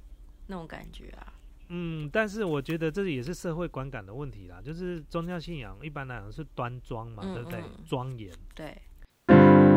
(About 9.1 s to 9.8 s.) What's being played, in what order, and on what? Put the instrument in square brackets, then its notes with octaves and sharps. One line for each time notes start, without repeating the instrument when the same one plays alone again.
[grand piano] G2 D3 G3 C4 F4